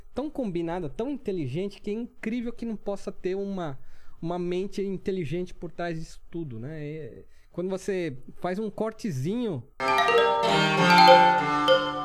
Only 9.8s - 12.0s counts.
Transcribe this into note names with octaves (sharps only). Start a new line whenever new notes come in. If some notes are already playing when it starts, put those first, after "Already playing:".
Already playing: C3
A5
F5
A#4
D5
A3
D#3 G3
D3 F3
A5
G5
C5
D3
C5